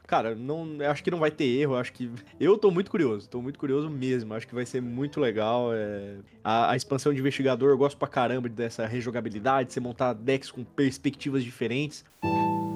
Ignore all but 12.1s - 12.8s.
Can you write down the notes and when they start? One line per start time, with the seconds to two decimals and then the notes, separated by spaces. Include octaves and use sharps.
12.23 A2 E3 G3 A5